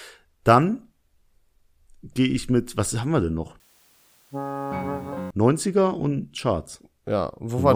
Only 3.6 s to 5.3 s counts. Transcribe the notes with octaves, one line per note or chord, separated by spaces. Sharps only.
C#3
E1 F#2 C#7
F#2 C5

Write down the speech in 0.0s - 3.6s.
Dann gehe ich mit, was haben wir denn noch?